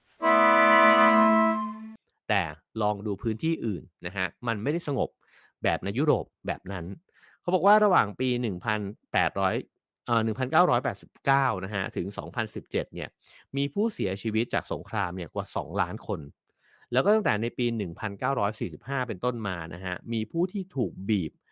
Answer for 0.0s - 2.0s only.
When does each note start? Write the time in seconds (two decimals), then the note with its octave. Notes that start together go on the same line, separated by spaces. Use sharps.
0.22 A3 B3 E4 D5 C6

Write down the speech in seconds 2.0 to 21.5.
แต่ลองดูพื้นที่อื่นนะฮะมันไม่ได้สงบแบบในยุโรปแบบนั้น เขาบอกว่าระหว่างปี1800เอ่อ 1989 นะฮะ ถึง 2017 เนี่ย มีผู้เสียชีวิตจากสงครามเนี่ยกว่า 2 ล้านคน แล้วก็ตั้งแต่ในปี 1945 เป็นต้นมานะฮะ มีผู้ที่ถูกบีบ